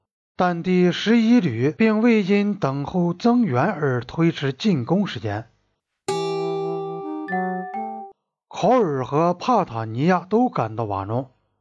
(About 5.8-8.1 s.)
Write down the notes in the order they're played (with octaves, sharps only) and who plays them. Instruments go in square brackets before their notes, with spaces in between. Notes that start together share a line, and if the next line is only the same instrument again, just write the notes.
[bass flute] E3 [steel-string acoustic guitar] G4 [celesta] G#5
[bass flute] D#4
[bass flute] F#3 [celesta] F#5 A6
[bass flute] A3 [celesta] G5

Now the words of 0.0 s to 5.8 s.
但第十一旅并未因等候增援而推迟进攻时间。